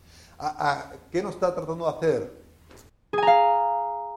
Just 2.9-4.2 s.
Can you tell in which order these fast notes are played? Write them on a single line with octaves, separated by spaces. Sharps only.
G#4 G#5 A#5 F5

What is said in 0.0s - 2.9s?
¿A, qué nos está tratando de hacer?